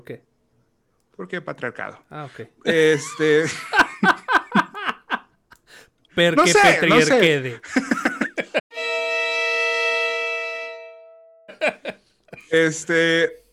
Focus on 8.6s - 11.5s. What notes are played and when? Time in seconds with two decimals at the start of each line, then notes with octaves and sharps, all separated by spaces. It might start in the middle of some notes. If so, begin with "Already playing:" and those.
8.73 A#4 E5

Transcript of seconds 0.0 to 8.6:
qué? porque patriarcado. Ah, ok. Este, Per No sé, no sé.